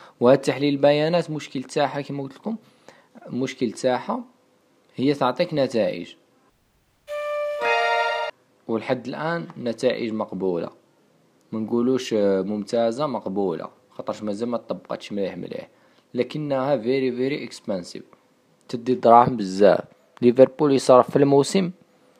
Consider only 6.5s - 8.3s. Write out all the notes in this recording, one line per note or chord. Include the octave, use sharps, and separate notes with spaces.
D5
A#4 D#5 F5 G#5 A#5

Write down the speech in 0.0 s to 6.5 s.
وهاد تحليل البيانات مشكل تاعها كما قلت لكم مشكل تاعها هي تعطيك نتائج